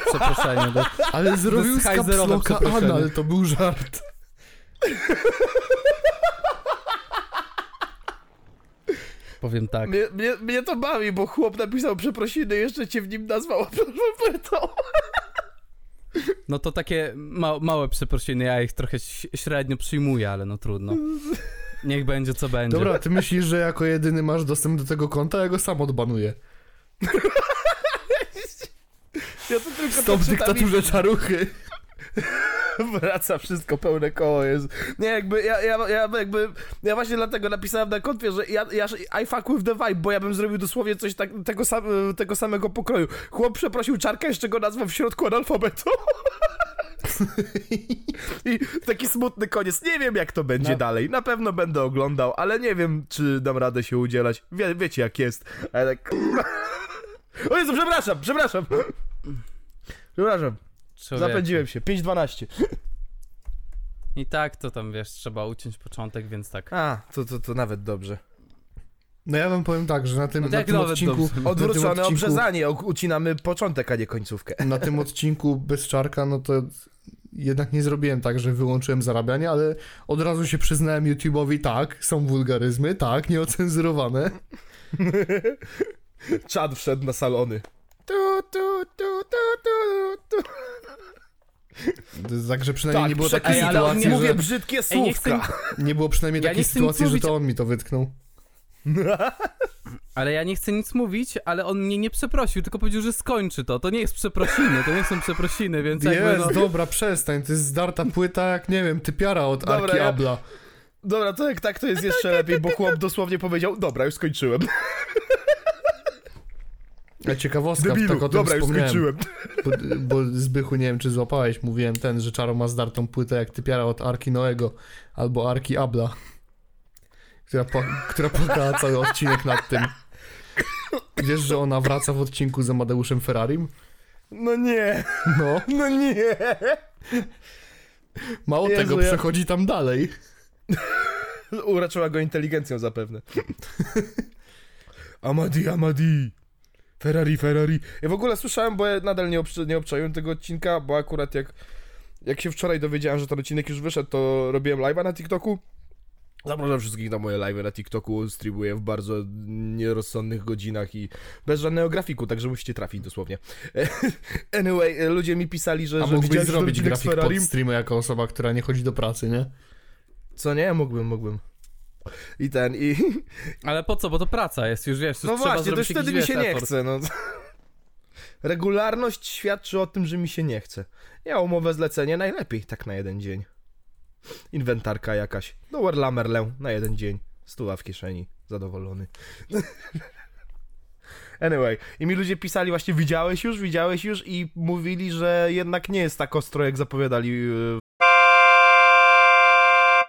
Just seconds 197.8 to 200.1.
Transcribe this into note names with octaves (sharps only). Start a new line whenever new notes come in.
C5 F5 D6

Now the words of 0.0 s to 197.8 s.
przeproszenie. Bo... Ale zrobił z kapsloka anal, to był żart. Powiem tak. Mnie, mnie, mnie to bawi, bo chłop napisał przeprosiny, jeszcze cię w nim nazwał. No to takie ma małe przeprosiny, ja ich trochę średnio przyjmuję, ale no trudno. Niech będzie co będzie. Dobra, ty myślisz, że jako jedyny masz dostęp do tego konta, ja go sam odbanuję. Ja to tylko Stop dyktaturze czaruchy. wraca wszystko, pełne koło jest. Nie, jakby, ja, ja, ja jakby, ja właśnie dlatego napisałem na konfie, że ja, ja I fuck with the vibe, bo ja bym zrobił dosłownie coś tak, tego, sam, tego samego pokroju. Chłop przeprosił Czarka, jeszcze go nazwał w środku analfabetą. I taki smutny koniec. Nie wiem, jak to będzie No. dalej. Na pewno będę oglądał, ale nie wiem, czy dam radę się udzielać. Wie, wiecie, jak jest. Ale tak... O Jezu, przepraszam, przepraszam. Przepraszam, Człowieku. zapędziłem się. 5.12. I tak to tam, wiesz, trzeba uciąć początek, więc tak. A, to, to, to nawet dobrze. No ja wam powiem tak, że na tym, No to na tym nawet odcinku... dobrze. Na tym Odwrócone odcinku, obrzezanie, ucinamy początek, a nie końcówkę. na tym odcinku bez czarka, no to jednak nie zrobiłem tak, że wyłączyłem zarabianie, ale od razu się przyznałem YouTube'owi, tak, są wulgaryzmy, tak, nieocenzurowane. Czad wszedł na salony. Tu, tu, tu, tu, tu, tu. Także przynajmniej Tak, nie było takiej Ej, ale sytuacji, nie mówię że... brzydkie Ej, nie chcę- słówka. Nie było przynajmniej Ja takiej sytuacji, nic że mówić- to on mi to wytknął. Ale ja nie chcę nic mówić, ale on mnie nie przeprosił, tylko powiedział, że skończy to. To nie jest przeprosiny, to nie są przeprosiny, więc jakby Jest, no... dobra, przestań, to jest zdarta płyta jak, nie wiem, typiara od Dobra, Arki ja- Abla. Dobra, to jak tak, to jest jeszcze lepiej, bo chłop dosłownie powiedział, dobra, już skończyłem. A ciekawostka, Debilu, tak o tym dobra, już skończyłem. Bo, bo Zbychu, nie wiem czy złapałeś, mówiłem ten, że Czaro ma zdartą płytę jak typiara od Arki Noego albo Arki Abla, która, po, która płakała cały odcinek nad tym. Wiesz, że ona wraca w odcinku z Amadeuszem Ferrarim? No nie, No, no nie. mało Jezu, tego, ja- przechodzi tam dalej. Uraczyła go inteligencją zapewne. Amadi, Amadi. Ferrari, Ferrari. Ja w ogóle słyszałem, bo ja nadal nie, obcz- nie obczaiłem tego odcinka, bo akurat jak, jak się wczoraj dowiedziałem, że ten odcinek już wyszedł, to robiłem live'a na TikToku. Zapraszam wszystkich na moje live'y na TikToku, streamuję w bardzo nierozsądnych godzinach i bez żadnego grafiku, także musicie trafić dosłownie. Anyway, ludzie mi pisali, że, A że mógłbyś zrobić grafik pod streamy jako osoba, która nie chodzi do pracy, nie? Co nie? Mógłbym, mógłbym. I ten, i... Ale po co, bo to praca jest, już wiesz, już No właśnie, to już wtedy mi się nie chce, no. Regularność świadczy o tym, że mi się nie chce. Ja umowę zlecenie najlepiej, tak na jeden dzień. Inwentarka jakaś. No Lamerlę na jeden dzień. Stuwa w kieszeni. Zadowolony. Anyway, i mi ludzie pisali właśnie, widziałeś już, widziałeś już i mówili, że jednak nie jest tak ostro, jak zapowiadali yy,